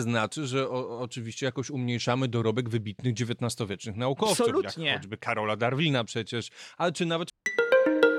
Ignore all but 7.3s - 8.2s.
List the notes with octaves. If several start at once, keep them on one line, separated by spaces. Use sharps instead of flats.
B6
A#4
C5
D#4
A#4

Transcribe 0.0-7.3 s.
znaczy, że o, oczywiście jakoś umniejszamy dorobek wybitnych XIX-wiecznych naukowców. Absolutnie. Jak choćby Karola Darwina przecież, ale czy nawet